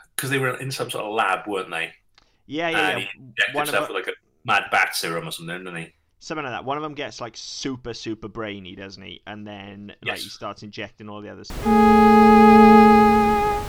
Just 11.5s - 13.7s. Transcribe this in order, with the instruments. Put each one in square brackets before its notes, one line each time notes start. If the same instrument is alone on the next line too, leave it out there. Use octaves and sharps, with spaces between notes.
[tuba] A3 [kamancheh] G#4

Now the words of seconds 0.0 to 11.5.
because they were in some sort of lab, weren't they? yeah, yeah, And yeah. he One of them, with like a mad bat serum or something, didn't he? Something like that. One of them gets like super, super brainy, doesn't he? And then like he starts injecting all the others.